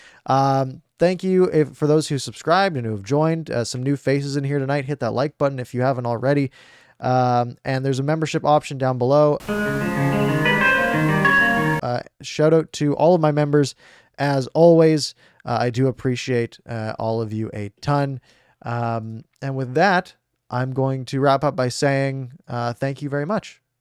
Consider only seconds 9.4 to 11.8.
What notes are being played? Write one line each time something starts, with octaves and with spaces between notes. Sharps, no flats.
G#3
C#3
F3
C#3
G#3
D#3
G3 B4
C#4 C5
A#3
D#3
G3
C#4 C#5
A#3
D#3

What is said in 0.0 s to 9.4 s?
Um, thank you if, for those who subscribed and who have joined. Uh, some new faces in here tonight. Hit that like button if you haven't already. Um, and there's a membership option down below.